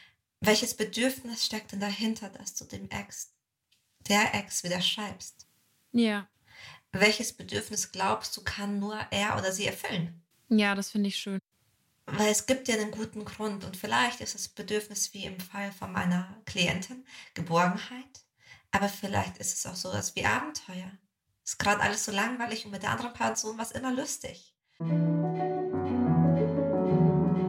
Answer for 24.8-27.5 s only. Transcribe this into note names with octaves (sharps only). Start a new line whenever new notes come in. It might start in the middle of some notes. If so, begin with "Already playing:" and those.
Already playing: E3
D4
D4
F#4
F#4
F#4
F#2
B3
E3
C#4
A3
C#4
F#3
E2
E2
F#3